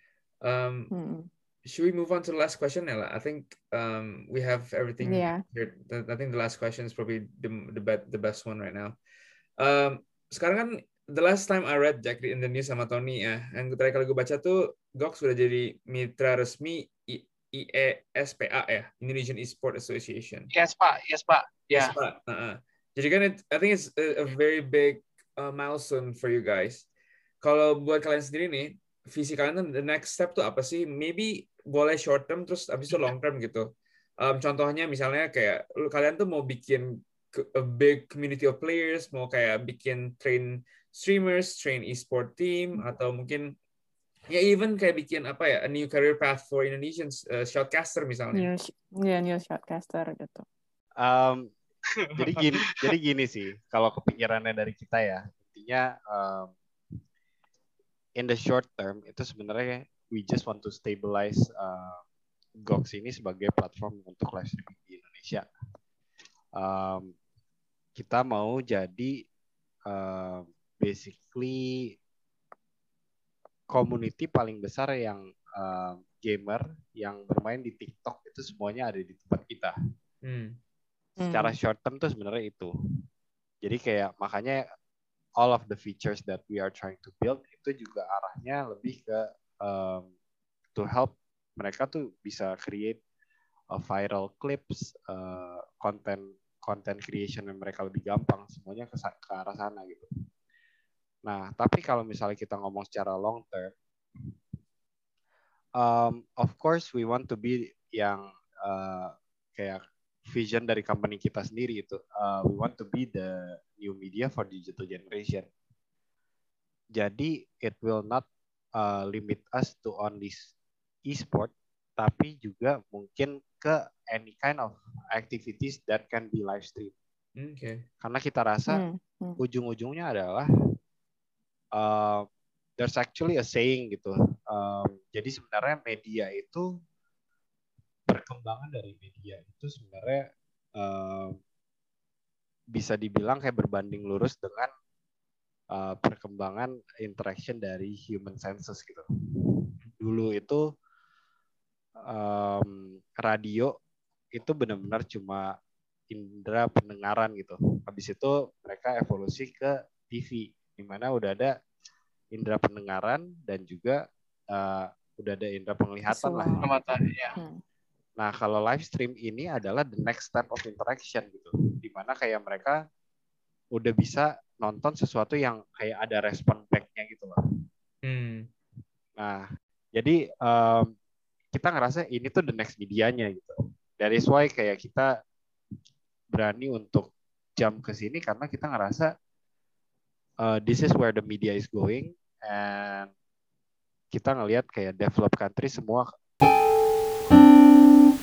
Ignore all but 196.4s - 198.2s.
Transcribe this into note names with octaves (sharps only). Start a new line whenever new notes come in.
G#4 A4 G5 G#5
C4 D4